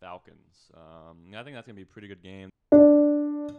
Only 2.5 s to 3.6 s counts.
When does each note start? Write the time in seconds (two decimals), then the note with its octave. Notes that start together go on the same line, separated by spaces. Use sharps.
2.72 D4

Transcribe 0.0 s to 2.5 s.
Falcons. Um, I think that's gonna be a pretty good game.